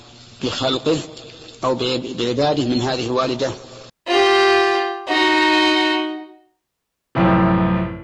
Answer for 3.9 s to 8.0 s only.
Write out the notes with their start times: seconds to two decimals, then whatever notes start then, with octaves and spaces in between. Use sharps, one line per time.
4.07 F4 G4
5.08 D#4 F#4
7.15 A1 F#2 A2 C3 F3